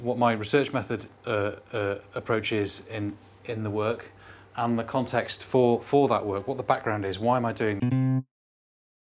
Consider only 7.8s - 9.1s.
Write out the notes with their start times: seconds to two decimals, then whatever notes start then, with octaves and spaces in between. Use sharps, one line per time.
7.82 B2
7.92 C3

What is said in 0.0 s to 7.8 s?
what my research method uh, uh, approach is in, in the work and the context for, for that work, what the background is, why am I doing